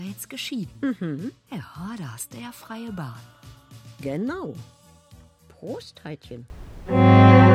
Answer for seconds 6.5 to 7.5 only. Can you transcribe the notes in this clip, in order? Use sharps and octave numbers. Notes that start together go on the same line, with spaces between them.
G#2 F#3 C4